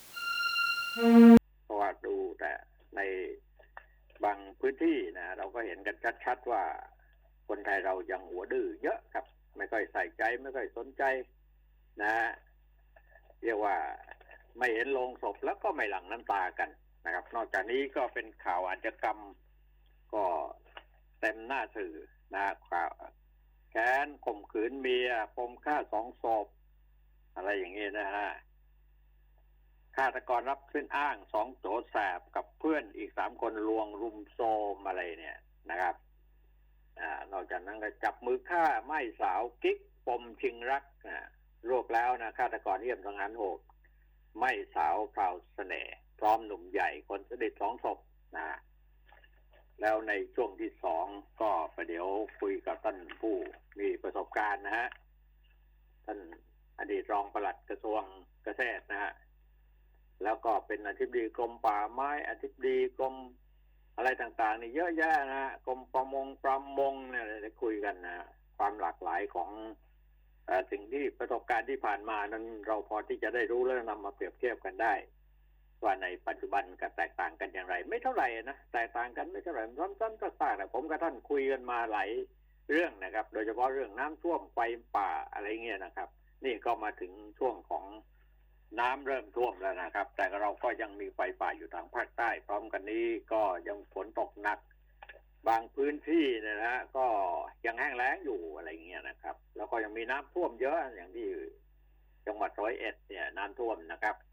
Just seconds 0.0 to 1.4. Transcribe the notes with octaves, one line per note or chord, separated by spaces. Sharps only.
F6
A#3